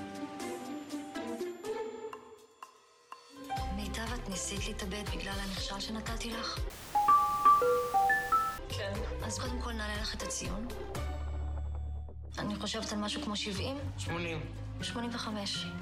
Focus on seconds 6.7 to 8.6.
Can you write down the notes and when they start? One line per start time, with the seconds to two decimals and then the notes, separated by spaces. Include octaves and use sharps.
6.95 G#5
7.08 D6
7.45 D6
7.62 B4
7.94 G5
8.09 A6
8.32 E6